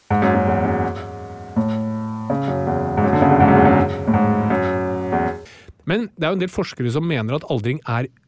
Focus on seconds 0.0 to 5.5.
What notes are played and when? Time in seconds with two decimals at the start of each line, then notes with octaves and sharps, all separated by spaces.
0.11 G#2
0.22 F#2
0.34 F#2
0.47 E2
0.65 F#2
1.56 A2
2.30 C#3
2.48 F#2
2.67 E2
2.97 G#2
3.04 F#2
3.13 D3
3.22 C#3
3.31 E2
3.40 G#2
3.48 F#2
3.56 E2
3.65 F#2
4.07 A2
4.14 G#2
4.50 F#2
5.12 E2